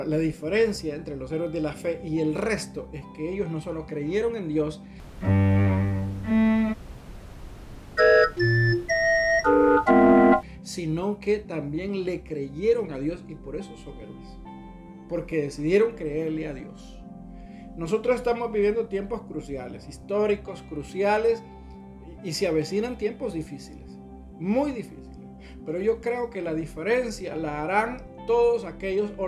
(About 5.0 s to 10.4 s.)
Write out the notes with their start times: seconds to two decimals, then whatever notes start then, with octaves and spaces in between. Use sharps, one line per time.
5.21 G2
6.25 A3
7.98 A4 B4 D#5 G#6
8.39 A#2 A6
8.89 E5 A#6
9.45 D4 G#4 A#4 B4
9.87 G#3 B3 C4 F4 A#4 E5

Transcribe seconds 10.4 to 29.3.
sino que también le creyeron a Dios y por eso son héroes. Porque decidieron creerle a Dios. Nosotros estamos viviendo tiempos cruciales, históricos, cruciales, y se avecinan tiempos difíciles, muy difíciles. Pero yo creo que la diferencia la harán todos aquellos, o